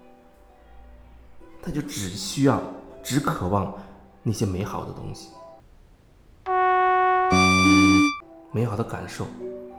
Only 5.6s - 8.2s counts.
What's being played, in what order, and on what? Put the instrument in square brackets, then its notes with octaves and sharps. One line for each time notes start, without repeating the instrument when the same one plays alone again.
[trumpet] F#4
[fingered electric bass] F#2 [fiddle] D6
[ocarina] D4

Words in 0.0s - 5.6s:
他就只需要、只渴望那些美好的东西、